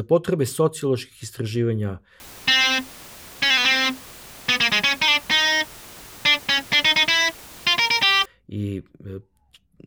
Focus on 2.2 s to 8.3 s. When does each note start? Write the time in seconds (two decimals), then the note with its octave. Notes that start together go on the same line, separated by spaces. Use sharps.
2.48 C4
3.43 C#4
3.50 C4
3.57 B3
3.65 C4
4.49 B3
4.61 A#3
4.72 G#3
4.84 C#4
5.02 D#4
5.08 D4
5.31 D#4
6.26 D4
6.49 C#4
6.73 D4
6.85 D#4
6.96 D#4
7.08 E4
7.67 F4
7.79 A#4
7.91 A#4
8.03 G4